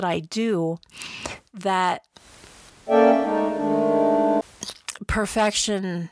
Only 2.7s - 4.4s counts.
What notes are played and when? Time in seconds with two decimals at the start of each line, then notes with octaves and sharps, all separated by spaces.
2.89 A#3 C#4 A4 D5 E5 G5
3.22 G#3 A3 D#4
3.56 D#3 G#3 A3 D4